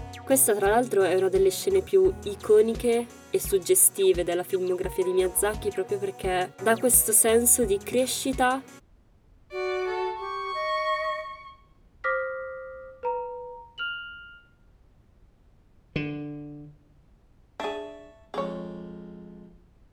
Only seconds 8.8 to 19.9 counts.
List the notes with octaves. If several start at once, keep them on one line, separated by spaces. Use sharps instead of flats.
F#4 D5
A4
G4 C#6
D#5
C5 D6 D#6 F6 A#6 B6
B4 A#5
F6 F7 F#7
D3
D4 G#4 E5 A5 C#6
F2 G#3 G#4 C#5 D6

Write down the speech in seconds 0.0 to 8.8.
Questa tra l'altro è una delle scene più iconiche e suggestive della filmografia di Miyazaki proprio perché dà questo senso di crescita